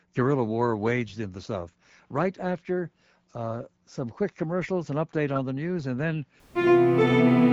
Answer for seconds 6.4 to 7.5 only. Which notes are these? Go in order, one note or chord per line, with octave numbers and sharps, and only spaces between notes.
C3 E3 B3 F4
A4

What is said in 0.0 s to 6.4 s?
guerrilla war waged in the South right after uh, some quick commercials, an update on the news, and then